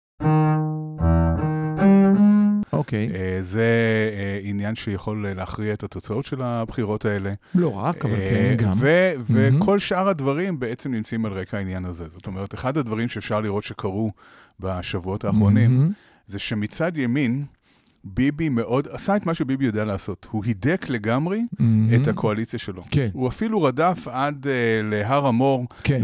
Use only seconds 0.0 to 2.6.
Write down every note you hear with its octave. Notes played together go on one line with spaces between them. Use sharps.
D#3
E2
D#3
G3
G#3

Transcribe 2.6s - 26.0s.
אוקיי, אה, זה אה, עניין שיכול להכריע את התוצאות של הבחירות האלה. לא רק, אבל אה, כן, גם. וכל שאר הדברים בעצם נמצאים על רקע העניין הזה. זאת אומרת, אחד הדברים שאפשר לראות שקרו בשבועות האחרונים, מהמם. זה שמצד ימין, ביבי מאוד, עשה את מה שביבי יודע לעשות. הוא הידק לגמרי מהמם. את הקואליציה שלו. כן. הוא אפילו רדף עד uh, להר המור, כן.